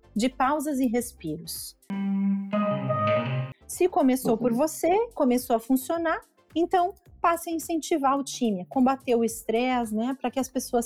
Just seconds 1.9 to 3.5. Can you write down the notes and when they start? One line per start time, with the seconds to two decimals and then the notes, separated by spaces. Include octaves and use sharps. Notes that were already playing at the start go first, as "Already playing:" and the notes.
Already playing: G3
2.53 G#3 D#5
2.62 G3
2.71 C#3
2.80 C3
2.89 A2 D#5
2.98 G#2
3.07 A2
3.16 A#2
3.25 C3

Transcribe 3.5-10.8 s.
Se começou uhum. por você, começou a funcionar, então passe a incentivar o time, a combater o estresse, né, para que as pessoas